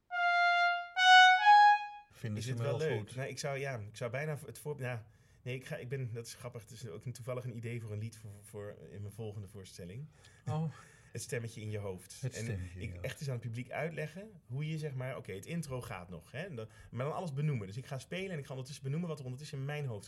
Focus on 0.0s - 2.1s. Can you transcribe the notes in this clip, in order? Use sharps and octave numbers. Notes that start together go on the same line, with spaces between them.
F5
F#5
G#5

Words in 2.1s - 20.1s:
Vinden Is ze het me wel leuk? goed? Nou, ik zou, ja, ik zou bijna het voor... Ja, nee, ik, ga, ik ben, dat is grappig. Het is ook een, toevallig een idee voor een lied voor, voor, in mijn volgende voorstelling. Oh, Het stemmetje in je hoofd. Het en ik echt eens aan het publiek uitleggen hoe je zeg maar, oké, het intro gaat nog, hè, maar dan alles benoemen. Dus ik ga spelen en ik ga ondertussen benoemen wat er ondertussen in mijn hoofd